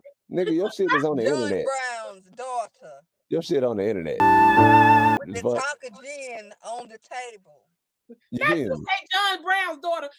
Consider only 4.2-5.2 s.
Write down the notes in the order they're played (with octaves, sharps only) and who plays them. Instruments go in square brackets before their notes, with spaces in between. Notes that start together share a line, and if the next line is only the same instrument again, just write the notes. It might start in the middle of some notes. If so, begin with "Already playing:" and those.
Already playing: [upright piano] A2 G3 D4 [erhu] A5
[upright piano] A2 A3 D4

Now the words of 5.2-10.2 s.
With the Tonka gin on the table. You That's say John Brown's daughter.